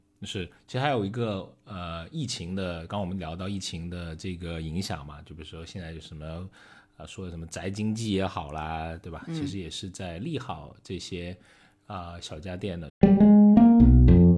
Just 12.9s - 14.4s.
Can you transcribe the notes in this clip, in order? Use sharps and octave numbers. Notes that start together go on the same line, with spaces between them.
G3
G#3
A#3
B1
F2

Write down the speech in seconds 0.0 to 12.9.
是。其实还有一个呃，疫情的，刚我们聊到疫情的这个影响嘛，就比如说现在有什么啊，说什么宅经济也好啦，对吧？其实也是在利好这些啊小家电的。